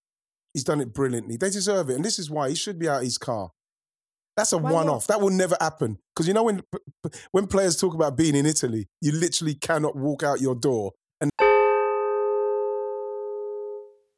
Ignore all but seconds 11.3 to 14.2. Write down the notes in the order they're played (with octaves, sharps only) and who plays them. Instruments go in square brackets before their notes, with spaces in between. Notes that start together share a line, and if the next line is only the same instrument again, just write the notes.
[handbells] G#4 C5 A5